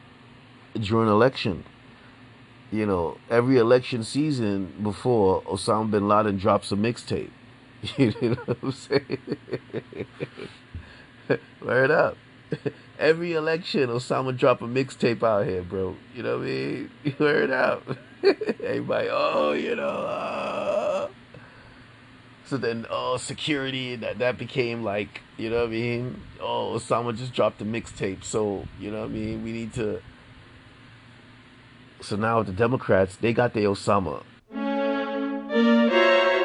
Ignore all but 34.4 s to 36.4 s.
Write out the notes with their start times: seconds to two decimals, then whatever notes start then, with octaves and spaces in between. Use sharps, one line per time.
34.51 A3 C#4
35.52 A#3 A#4 D5
35.90 F4 F#4 C5 C#5 E5 A#5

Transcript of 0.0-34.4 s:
during election. You know, every election season before Osama bin Laden drops a mixtape. You know what I'm saying? Word up. Every election, Osama drop a mixtape out here, bro. You know what I mean? Word up. Everybody, oh, you know. Uh. So then, oh, security, that, that became like, you know what I mean? Oh, Osama just dropped a mixtape. So, you know what I mean? We need to. So now the Democrats, they got the Osama.